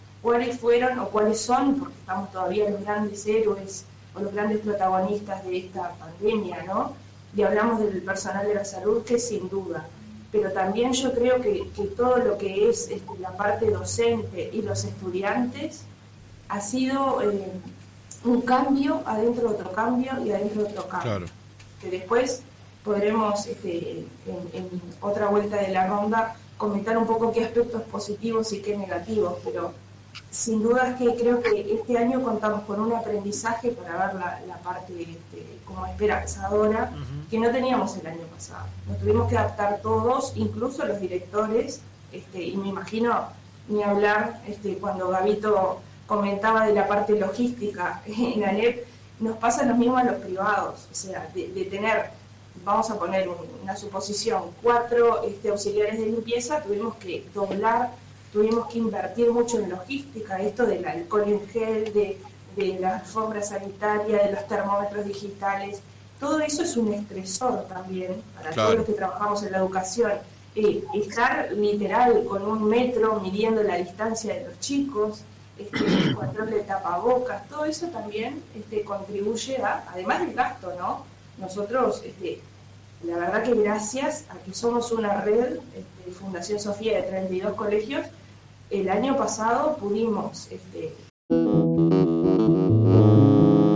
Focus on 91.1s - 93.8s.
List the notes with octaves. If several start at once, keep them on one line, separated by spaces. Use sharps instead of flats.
E3 B3
G#2
E3
E2 E3
F#2
E3
E2
F#2 E4
A2
E2 E3
F#2
E2 A2
F#2
A2
G#2
C#3
E3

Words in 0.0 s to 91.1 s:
cuáles fueron o cuáles son, porque estamos todavía los grandes héroes o los grandes protagonistas de esta pandemia, ¿no? Y hablamos del personal de la salud, que sin duda, pero también yo creo que, que todo lo que es este, la parte docente y los estudiantes ha sido eh, un cambio adentro de otro cambio y adentro de otro cambio. Claro que después podremos este, en, en, otra vuelta de la ronda comentar un poco qué aspectos positivos y qué negativos, pero sin duda es que creo que este año contamos con un aprendizaje para ver la, la parte este, como esperanzadora uh -huh. que no teníamos el año pasado. Nos tuvimos que adaptar todos, incluso los directores, este, y me imagino ni hablar este, cuando Gabito comentaba de la parte logística en ANEP, nos pasa lo mismo a los privados, o sea, de, de tener, vamos a poner un, una suposición, cuatro este, auxiliares de limpieza, tuvimos que doblar, tuvimos que invertir mucho en logística, esto del alcohol en gel, de, de la alfombra sanitaria, de los termómetros digitales, todo eso es un estresor también para claro. todos los que trabajamos en la educación. Eh, estar literal con un metro midiendo la distancia de los chicos, este, el control de tapabocas, todo eso también este, contribuye a, además del gasto, ¿no? Nosotros, este, la verdad que gracias a que somos una red, este, Fundación Sofía de 32 colegios, el año pasado pudimos, este,